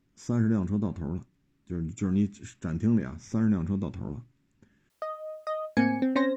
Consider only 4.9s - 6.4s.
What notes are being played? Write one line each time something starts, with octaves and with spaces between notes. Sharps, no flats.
D#5
D#5
A2 A#3 C4 G#5 C#7
C4
C4 C#4 C5 A#6